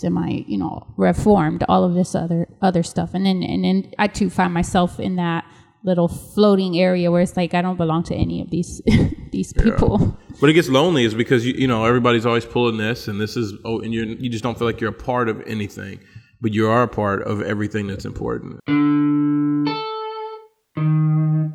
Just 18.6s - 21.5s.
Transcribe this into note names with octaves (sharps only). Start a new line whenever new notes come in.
D3
A4
D#3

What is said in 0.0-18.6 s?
Am I, you know, Reformed? All of this other other stuff, and then and then I too find myself in that little floating area where it's like I don't belong to any of these these people. But it gets lonely is because you you know everybody's always pulling this and this is oh and you you just don't feel like you're a part of anything, but you are a part of everything that's important.